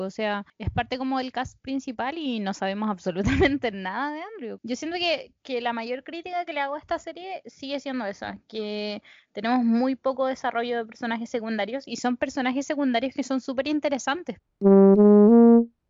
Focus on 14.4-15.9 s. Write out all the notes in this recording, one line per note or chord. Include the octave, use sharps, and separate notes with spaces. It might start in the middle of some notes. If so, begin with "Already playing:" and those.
G3
G#3
A#3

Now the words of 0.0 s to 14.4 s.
o sea, es parte como del cast principal y no sabemos absolutamente nada de Andrew. Yo siento que, que la mayor crítica que le hago a esta serie sigue siendo esa, que tenemos muy poco desarrollo de personajes secundarios y son personajes secundarios que son súper interesantes,